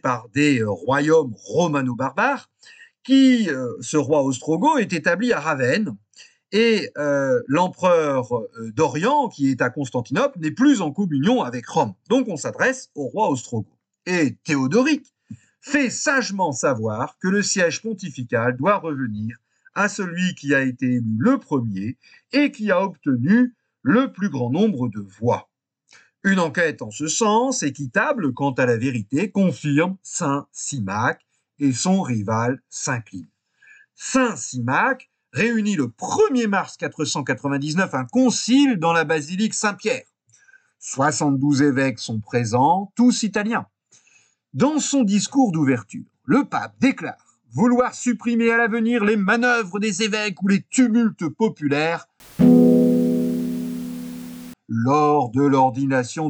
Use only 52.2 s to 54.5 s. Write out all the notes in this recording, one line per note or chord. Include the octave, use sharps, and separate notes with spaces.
F3 G#3 B3